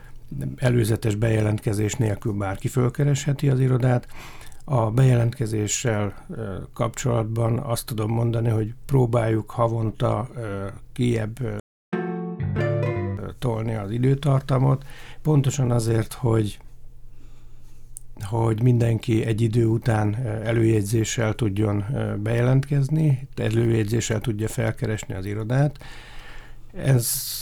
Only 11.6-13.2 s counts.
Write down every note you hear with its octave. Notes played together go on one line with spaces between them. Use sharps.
F3 A3 F#4
G1 C#3
A2 D3 A3 F4 D5
F4 B4
G2